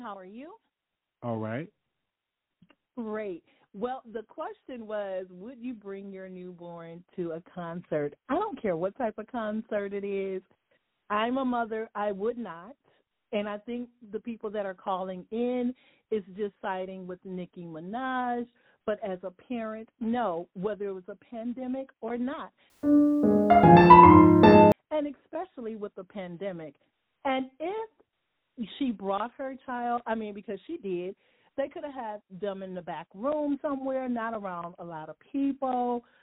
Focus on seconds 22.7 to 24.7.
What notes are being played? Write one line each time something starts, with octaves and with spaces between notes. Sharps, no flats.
D4
G#3
F5
F3 G#5
A5
B5
G#2 C6
G#3 A5